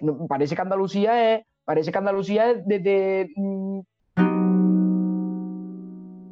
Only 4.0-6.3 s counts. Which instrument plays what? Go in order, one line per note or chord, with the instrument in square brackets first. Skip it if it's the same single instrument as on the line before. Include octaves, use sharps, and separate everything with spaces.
[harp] F#3 B3 C4 D#4 G4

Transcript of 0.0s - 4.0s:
parece que Andalucía es, parece que Andalucía es desde mm,